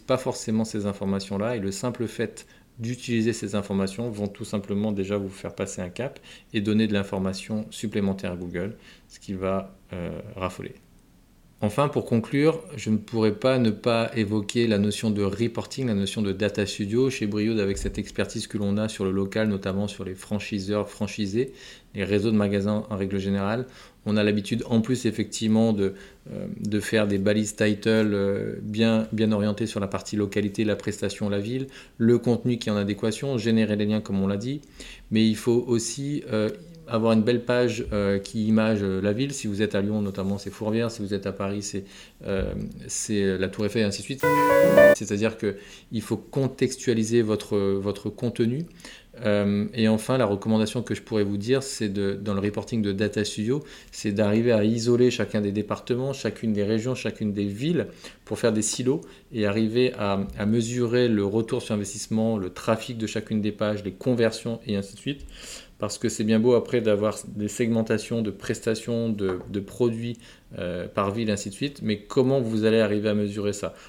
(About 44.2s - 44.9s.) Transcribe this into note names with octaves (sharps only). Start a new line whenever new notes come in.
D3 B4
C#5
F3 G#3 C#4
D5